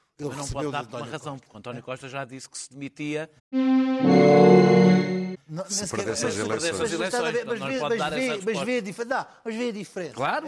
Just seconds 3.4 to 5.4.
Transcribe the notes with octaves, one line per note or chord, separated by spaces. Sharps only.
C4
A#2 D3 F#3 F#4 C7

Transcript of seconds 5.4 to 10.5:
Não, Se nem sequer- perdesse as mas- eleições. mas- mas- mas vê- mas vê- essa mas vê a diferença. Não, mas vê a diferença. Claro.